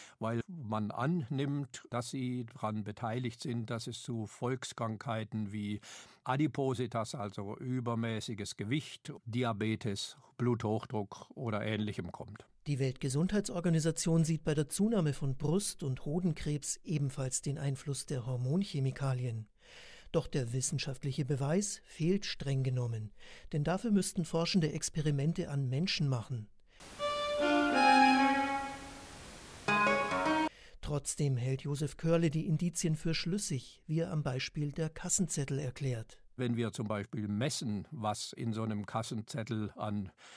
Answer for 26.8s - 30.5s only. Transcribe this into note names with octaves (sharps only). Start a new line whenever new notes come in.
D5
D4 F4
C4 G#5
C#4
G#3
C#5
F#2
D#4